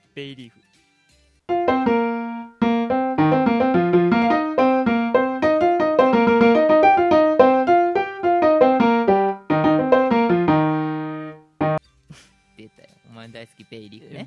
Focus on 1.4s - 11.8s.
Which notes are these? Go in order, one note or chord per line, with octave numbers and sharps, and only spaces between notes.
F4 F5
C4 C5
A#3 A#4
A#3
C4
D#3 D#4
C4
A#3
C4
F3 F4
F3 F4
A#3 A#4
F5
D#4 D#5
C4 C5
A#3 A#4
C4 C5
D#4 D#5
F4 F5
D#4 D#5
C4 C5
A#3 A#4
A#3 A#4
A#3 A#4
D#4 D#5
D#4 D#5
G4 G5
F4 F5
D#4 D#5
C4 C5
F4 F5
G4 G5
F4 F5
D#4 D#5
C4 C5
A#3 A#4
G3 G4
D#3 D#4
D#3 D#4
C4
C4 C5
A#3 A#4
F3 F4
D#3 D#4
D#3 D#4